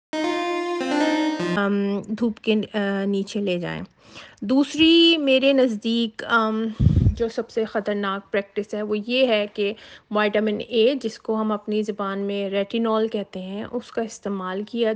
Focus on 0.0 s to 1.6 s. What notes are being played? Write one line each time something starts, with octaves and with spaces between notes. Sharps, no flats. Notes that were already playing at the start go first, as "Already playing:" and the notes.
D#4
F4
C4
D4
D#4
F3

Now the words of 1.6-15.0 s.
دھوپ کے نیچے لے جائیں۔ دوسری میرے نزدیک جو سب سے خطرناک پریکٹس ہے وہ یہ ہے کہ وائٹامن اے جس کو ہم اپنی زبان میں ریٹینول کہتے ہیں، اس کا استعمال کیا